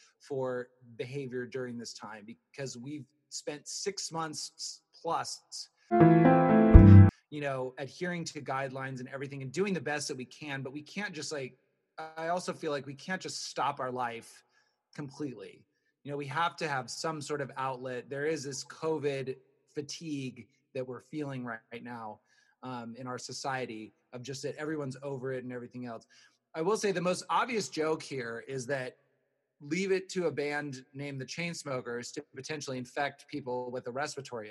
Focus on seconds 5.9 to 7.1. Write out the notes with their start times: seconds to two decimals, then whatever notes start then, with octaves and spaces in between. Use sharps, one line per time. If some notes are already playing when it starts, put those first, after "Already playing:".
Already playing: A3 F4
6.00 E3
6.25 C4
6.49 A3
6.74 G2 E3